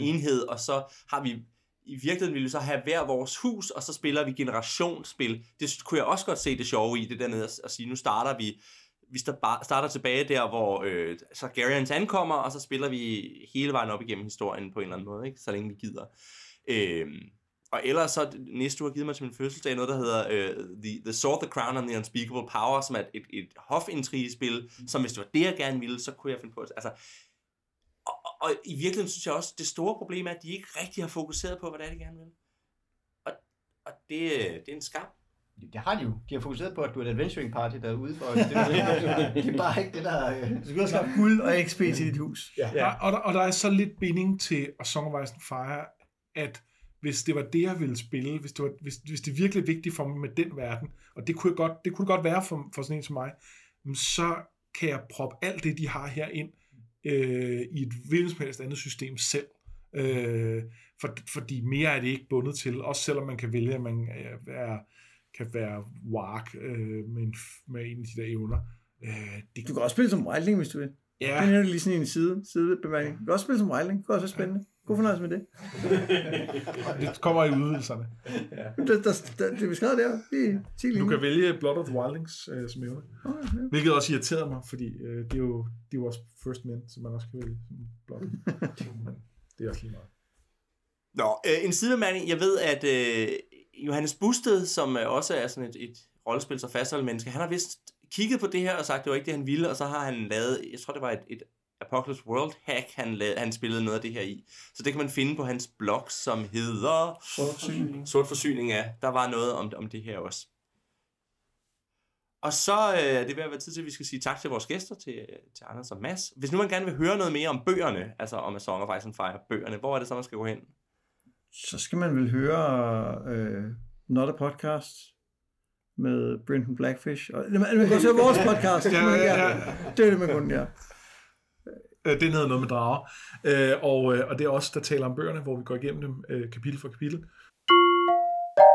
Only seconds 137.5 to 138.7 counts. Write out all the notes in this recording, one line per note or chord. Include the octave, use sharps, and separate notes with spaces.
F4 C#6 F6 C7 F#7
F5
D5 D#5 F#5 G5 A#5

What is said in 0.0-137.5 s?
enhed, og så har vi i virkeligheden ville vi så have hver vores hus, og så spiller vi generationsspil. Det kunne jeg også godt se det sjove i, det der med at, at sige, nu starter vi vi starter tilbage der, hvor øh, Targaryens ankommer, og så spiller vi hele vejen op igennem historien på en eller anden måde, ikke? så længe vi gider. Øh, og ellers så næste uge har givet mig til min fødselsdag noget, der hedder øh, the, the Sword, the Crown and the Unspeakable Power, som er et, et hofintrigespil, som hvis det var det, jeg gerne ville, så kunne jeg finde på. Altså, og, i virkeligheden synes jeg også, det store problem er, at de ikke rigtig har fokuseret på, hvad det er, de gerne vil. Og, og det, det er en skam. Det har de jo. De har fokuseret på, at du er et adventuring party, der er ude for. Det, det, det, det er bare ikke det, der... Du skal også have guld og XP til dit hus. Ja. ja. Og, der, og der er så lidt binding til A Song of Ice and Fire, at hvis det var det, jeg ville spille, hvis det, var, hvis, hvis det er virkelig vigtigt for mig med den verden, og det kunne, jeg godt, det kunne det godt være for, for sådan en som mig, så kan jeg proppe alt det, de har her ind øh, i et hvilket som helst andet system selv. Øh, for, fordi mere er det ikke bundet til, også selvom man kan vælge, at man er, kan være wark øh, med, en, med en af de der evner. Øh, det, du kan også spille som wildling, hvis du vil. Ja. Det er lige sådan en side, sidebemærkning. Du kan også spille som wildling. Det kan også spændende. God fornøjelse med det. det kommer i udvidelserne. Ja. Det, der, der, det er beskrevet der i 10 linjer. Du kan vælge Blood of the Wildlings øh, som evne. Oh, ja. Hvilket også irriterede mig, fordi øh, det, er jo, det er jo også First Men, som man også kan vælge som Blood. Men det er også lige meget. Nå, øh, en sidemanding. Jeg ved, at øh, Johannes Busted, som øh, også er sådan et, et rollespil så fastholdt menneske, han har vist kigget på det her og sagt, at det var ikke det, han ville, og så har han lavet, jeg tror, det var et, et Apocalypse World hack, han, lavede, han spillede noget af det her i. Så det kan man finde på hans blog, som hedder... Sort Forsyning. Sort Forsyning, ja. Der var noget om, om det her også. Og så øh, det vil være tid til, at vi skal sige tak til vores gæster, til, til Anders og Mads. Hvis nu man gerne vil høre noget mere om bøgerne, altså om A Song of Ice and Fire, bøgerne, hvor er det så, man skal gå hen? Så skal man vel høre øh, Not a Podcast med Brendan Blackfish. Og, man kan se vores podcast. ja, ja, ja. Det er det, man kunne, ja. Øh, den hedder noget med drager. Øh, og, øh, og det er også der taler om bøgerne, hvor vi går igennem dem øh, kapitel for kapitel.